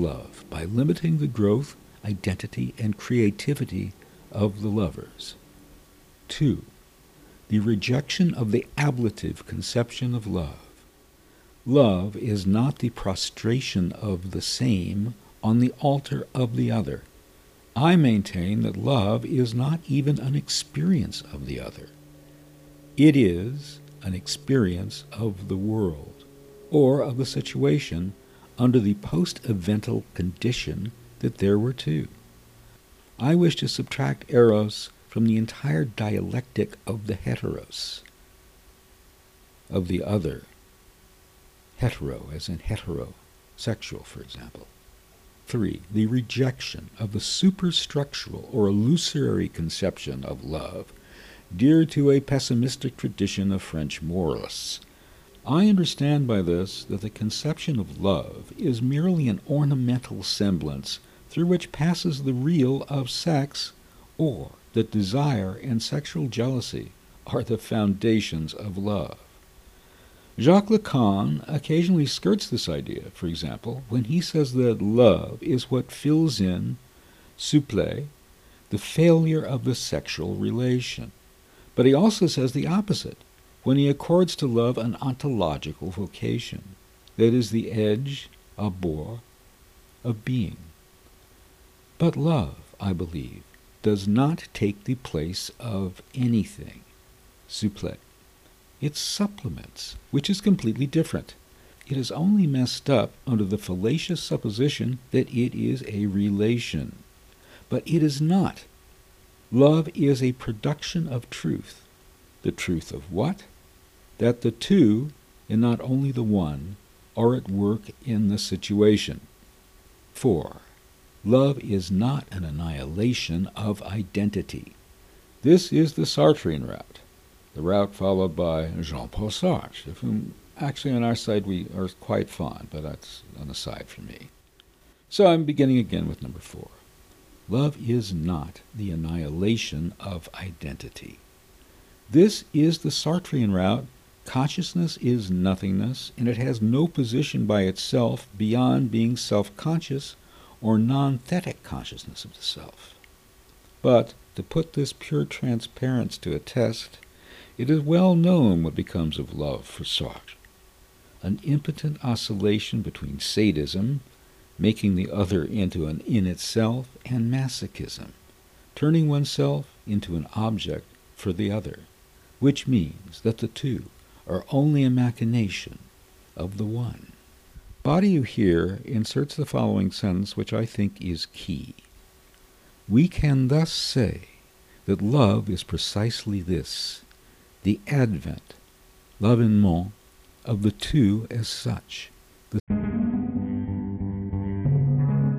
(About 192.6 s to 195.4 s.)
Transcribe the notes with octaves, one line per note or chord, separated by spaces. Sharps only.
G2 G#3
G#3
A#3
G2
B3
C#4
G2 B3
G2
G2
G2
C#3 B3
B3
C#3
G#3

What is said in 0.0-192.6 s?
love by limiting the growth, identity, and creativity of the lovers. 2. The rejection of the ablative conception of love. Love is not the prostration of the same on the altar of the other. I maintain that love is not even an experience of the other. It is an experience of the world, or of the situation under the post-evental condition that there were two. I wish to subtract eros from the entire dialectic of the heteros, of the other. Hetero, as in heterosexual, for example. 3. The rejection of the superstructural or illusory conception of love, dear to a pessimistic tradition of French moralists, I understand by this that the conception of love is merely an ornamental semblance through which passes the real of sex, or that desire and sexual jealousy are the foundations of love. Jacques Lacan occasionally skirts this idea, for example, when he says that love is what fills in, supplée, the failure of the sexual relation. But he also says the opposite when he accords to love an ontological vocation, that is the edge, abord, of being. But love, I believe, does not take the place of anything, supplée. It supplements, which is completely different. It is only messed up under the fallacious supposition that it is a relation. But it is not. Love is a production of truth. The truth of what? that the two, and not only the one, are at work in the situation. 4. Love is not an annihilation of identity. This is the Sartrean route, the route followed by Jean Paul Sartre, of whom actually on our side we are quite fond, but that's an aside for me. So I'm beginning again with number 4. Love is not the annihilation of identity. This is the Sartrean route consciousness is nothingness, and it has no position by itself beyond being self-conscious or non-thetic consciousness of the self. But to put this pure transparence to a test, it is well known what becomes of love for Sartre. An impotent oscillation between sadism, making the other into an in itself, and masochism, turning oneself into an object for the other, which means that the two are only a machination of the one. Badiou here inserts the following sentence, which I think is key. We can thus say that love is precisely this, the advent, l'avènement, of the two as such, the